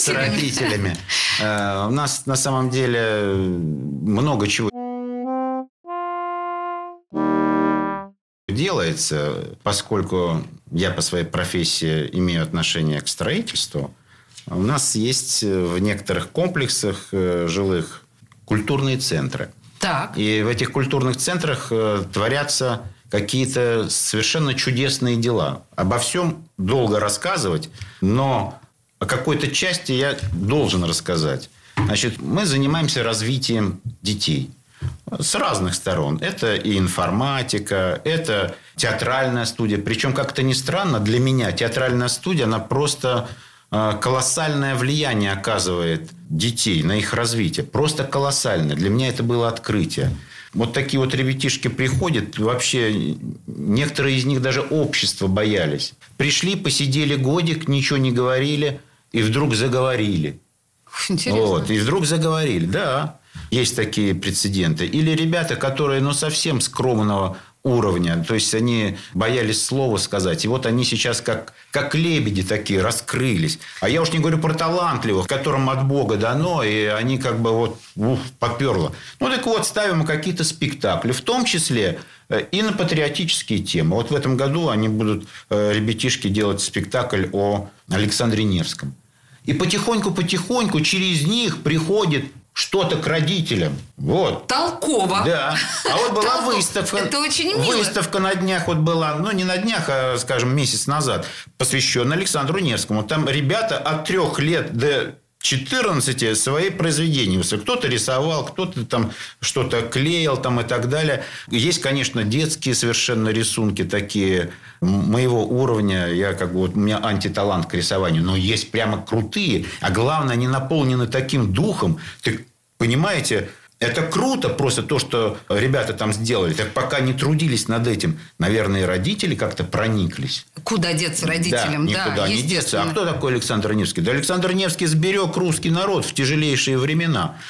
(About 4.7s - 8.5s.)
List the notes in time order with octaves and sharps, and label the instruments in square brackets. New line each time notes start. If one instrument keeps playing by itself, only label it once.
[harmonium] B3
C4
[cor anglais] F4
[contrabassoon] D#2 [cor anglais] G3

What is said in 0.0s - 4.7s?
с родителями. Э, У нас на самом деле много чего